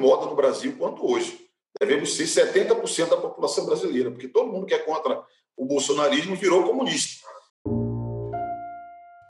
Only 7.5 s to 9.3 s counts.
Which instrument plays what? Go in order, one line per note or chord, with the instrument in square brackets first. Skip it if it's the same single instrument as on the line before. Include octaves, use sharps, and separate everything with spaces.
[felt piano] A#1
F5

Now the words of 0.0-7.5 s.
moda no Brasil quanto hoje. Devemos ser 70% da população brasileira, porque todo mundo que é contra o bolsonarismo virou comunista.